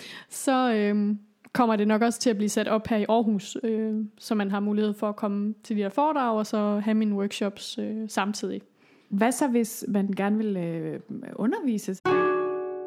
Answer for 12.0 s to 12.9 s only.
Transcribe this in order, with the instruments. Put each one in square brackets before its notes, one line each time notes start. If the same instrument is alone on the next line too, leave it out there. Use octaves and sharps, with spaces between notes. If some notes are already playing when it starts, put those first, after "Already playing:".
[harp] F#4
G#4
D4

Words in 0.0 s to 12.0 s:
så øhm, kommer det nok også til at blive sat op her i Aarhus, øh, så man har mulighed for at komme til de her foredrag, og så have mine workshops øh, samtidig. Hvad så, hvis man gerne vil øh, undervises?